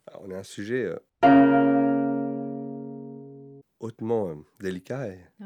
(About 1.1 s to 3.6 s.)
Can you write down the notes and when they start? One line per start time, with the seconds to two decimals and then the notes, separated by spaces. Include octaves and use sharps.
1.23 C#3 A#3 A#4